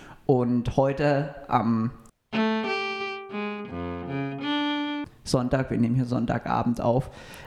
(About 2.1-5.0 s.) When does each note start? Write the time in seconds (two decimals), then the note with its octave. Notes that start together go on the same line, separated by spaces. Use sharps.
2.32 A3
2.67 G4
3.31 G#3
3.69 F2
4.07 C#3
4.42 D4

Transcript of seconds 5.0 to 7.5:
Sonntag, wir nehmen hier Sonntagabend auf,